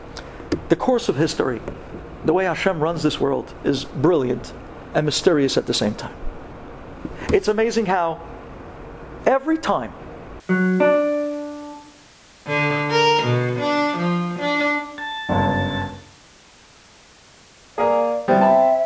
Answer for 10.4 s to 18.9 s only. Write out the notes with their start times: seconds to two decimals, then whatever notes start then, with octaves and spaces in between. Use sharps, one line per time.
10.49 F#3
10.80 D4
12.47 D3
12.91 A#4
13.23 B2
13.60 D4
13.98 F3
14.40 D4
14.98 A5
15.29 G1 C#2 F#2
17.78 A#3 G#4 A#4 D5
18.28 G3 B3 C4 E4
18.41 E5 A5 B5